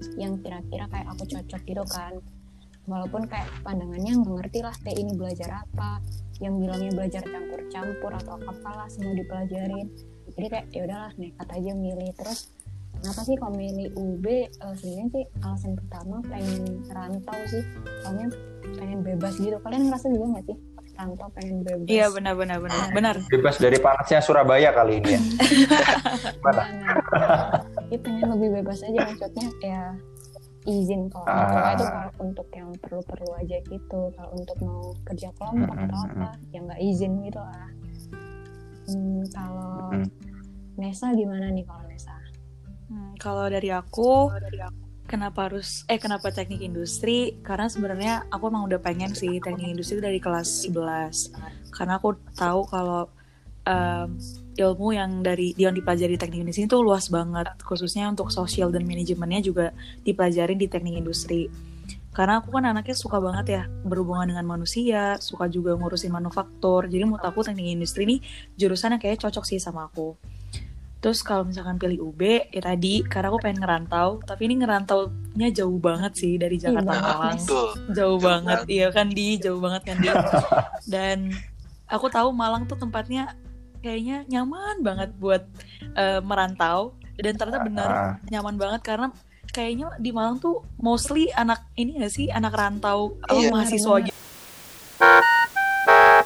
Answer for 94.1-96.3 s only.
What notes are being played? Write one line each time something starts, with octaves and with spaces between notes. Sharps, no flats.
F4 A#4 B4 C#5 G5
A#5 F#6
G5
G#4 A#4 C#5 E5 G5 G#5